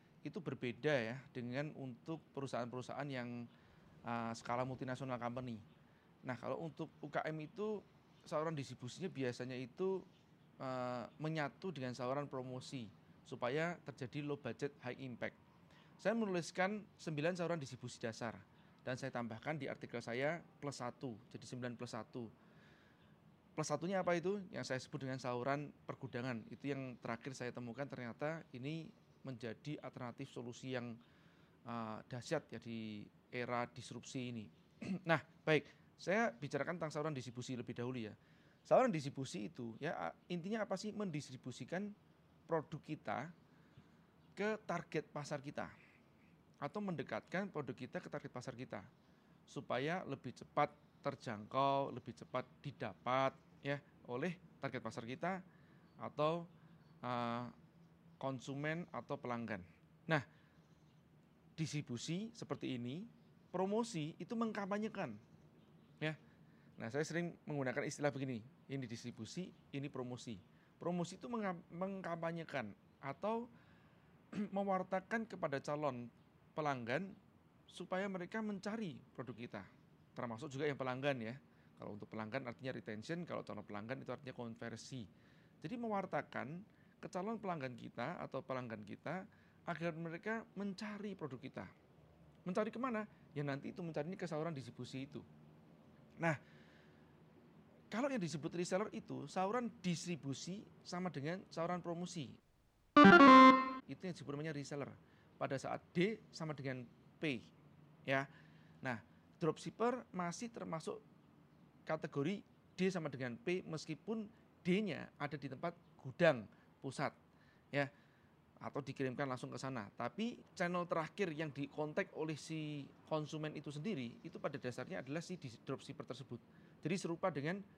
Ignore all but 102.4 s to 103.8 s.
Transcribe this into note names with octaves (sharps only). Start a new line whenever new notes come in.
D4
G3
F4
C#4
C4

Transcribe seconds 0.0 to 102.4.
itu berbeda ya dengan untuk perusahaan-perusahaan yang uh, skala multinasional company. Nah, kalau untuk UKM itu saluran distribusinya biasanya itu uh, menyatu dengan saluran promosi supaya terjadi low budget high impact. Saya menuliskan 9 saluran distribusi dasar dan saya tambahkan di artikel saya plus 1, jadi 9 plus 1 plus satunya apa itu yang saya sebut dengan saluran pergudangan itu yang terakhir saya temukan ternyata ini menjadi alternatif solusi yang uh, dahsyat ya di era disrupsi ini. nah baik saya bicarakan tentang saluran distribusi lebih dahulu ya. Saluran distribusi itu ya intinya apa sih mendistribusikan produk kita ke target pasar kita atau mendekatkan produk kita ke target pasar kita supaya lebih cepat terjangkau, lebih cepat didapat ya oleh target pasar kita atau uh, konsumen atau pelanggan. Nah, distribusi seperti ini, promosi itu mengkampanyekan. Ya. Nah, saya sering menggunakan istilah begini, ini distribusi, ini promosi. Promosi itu mengkampanyekan atau mewartakan kepada calon pelanggan supaya mereka mencari produk kita. Termasuk juga yang pelanggan ya. Kalau untuk pelanggan artinya retention, kalau calon pelanggan itu artinya konversi. Jadi mewartakan ke calon pelanggan kita atau pelanggan kita agar mereka mencari produk kita. Mencari ke mana? Ya nanti itu mencarinya ke saluran distribusi itu. Nah, kalau yang disebut reseller itu saluran distribusi sama dengan saluran promosi.